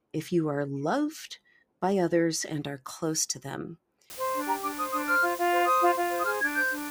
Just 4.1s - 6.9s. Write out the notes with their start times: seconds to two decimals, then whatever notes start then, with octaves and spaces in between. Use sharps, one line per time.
4.18 C5
4.33 D4
4.47 G4 A#5
4.63 D4 D6
4.77 C5 D#6
4.92 D4 D#6
5.06 C5 F6
5.22 F4
5.37 F4
5.52 C5
5.66 C5 D#6
5.81 F4
5.96 F4
6.11 C5
6.20 D#6
6.25 G#4 F6
6.40 D4 G#6
6.55 C5 G6
6.70 D4